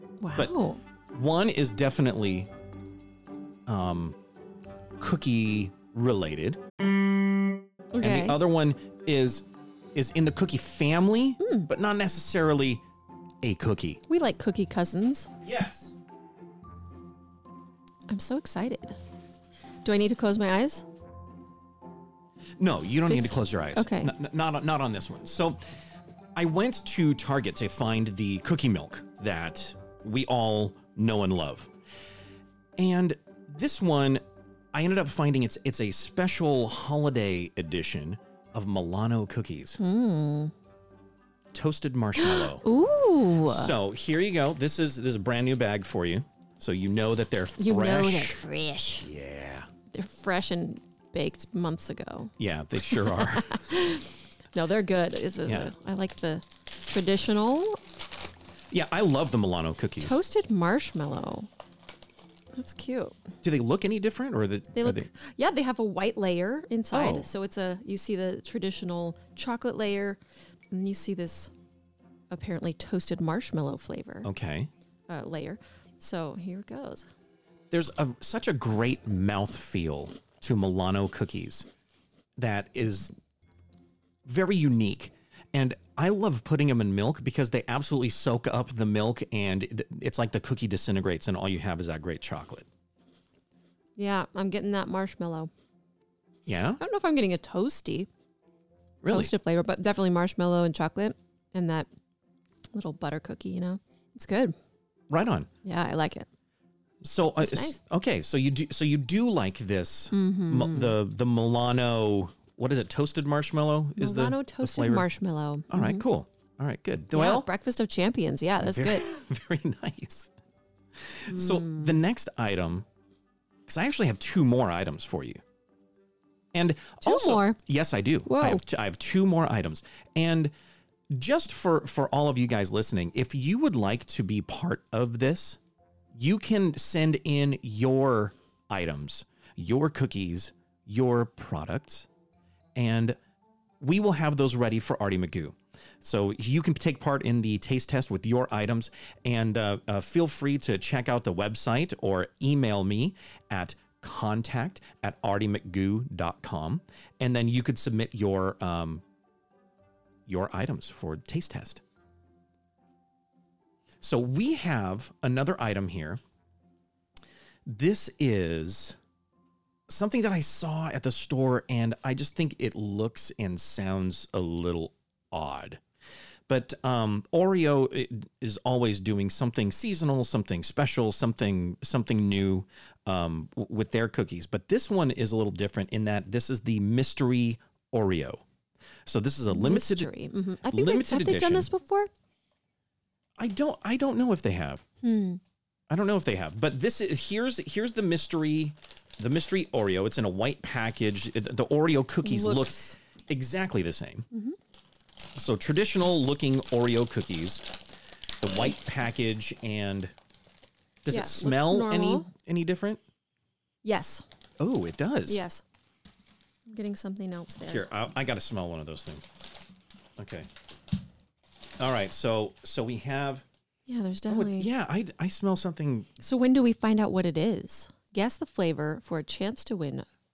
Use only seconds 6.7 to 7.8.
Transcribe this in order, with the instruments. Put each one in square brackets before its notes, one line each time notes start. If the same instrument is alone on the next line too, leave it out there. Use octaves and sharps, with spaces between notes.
[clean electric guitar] G3